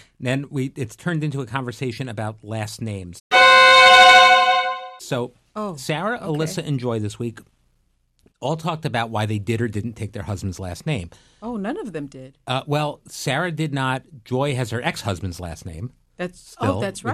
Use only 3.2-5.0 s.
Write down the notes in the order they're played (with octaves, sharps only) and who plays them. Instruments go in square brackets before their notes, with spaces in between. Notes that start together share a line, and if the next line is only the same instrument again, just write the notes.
[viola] C5 F#5